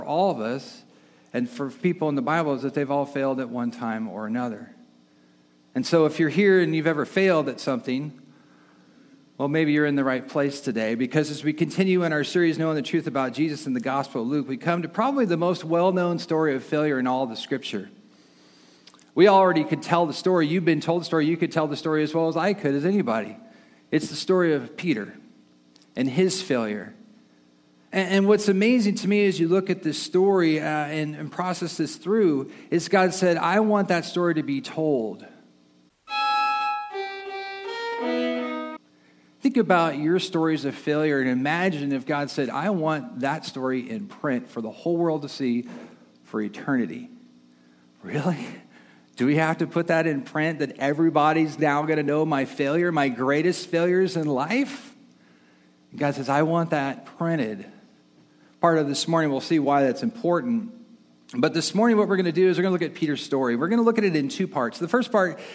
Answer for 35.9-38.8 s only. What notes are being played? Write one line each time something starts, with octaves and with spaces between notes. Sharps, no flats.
G#5 E6
G4
G4
A#4
B3 E4
D#4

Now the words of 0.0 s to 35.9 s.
all of us And for people in the Bible, is that they've all failed at one time or another. And so if you're here and you've ever failed at something, well, maybe you're in the right place today because as we continue in our series, Knowing the Truth About Jesus in the Gospel of Luke, we come to probably the most well known story of failure in all the Scripture. We already could tell the story. You've been told the story. You could tell the story as well as I could, as anybody. It's the story of Peter and his failure. And, what's amazing to me as you look at this story uh, and, and process this through is God said, I want that story to be told.